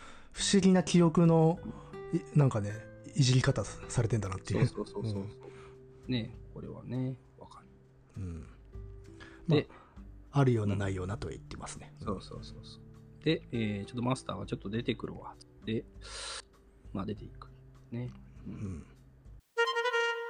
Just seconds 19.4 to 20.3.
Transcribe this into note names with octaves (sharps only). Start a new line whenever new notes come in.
A#4
C6
A#4
B4
A#4